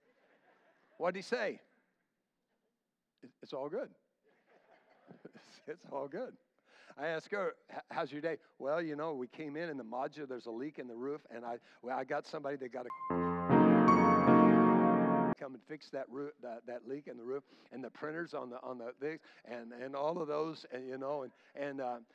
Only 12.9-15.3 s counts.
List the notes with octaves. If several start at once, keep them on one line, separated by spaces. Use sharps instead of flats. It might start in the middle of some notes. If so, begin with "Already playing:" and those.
Already playing: C6
F2
C#3 F#3 A#3 D#4
F2 C#6
C#3 F#3 A#3 D#4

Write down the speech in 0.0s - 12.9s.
What did he say? It's all good. it's all good. I asked her, "How's your day?" Well, you know, we came in in the modular. There's a leak in the roof, and I well, I got somebody that got to